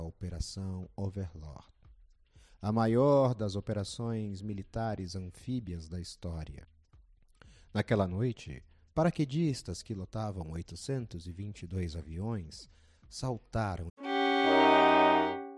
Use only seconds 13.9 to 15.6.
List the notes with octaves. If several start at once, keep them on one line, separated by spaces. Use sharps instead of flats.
C#4 G4 F#5
F#2 D#4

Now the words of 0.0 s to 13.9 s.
Operação Overlord a maior das operações militares anfíbias da história. Naquela noite, paraquedistas que lotavam 822 aviões saltaram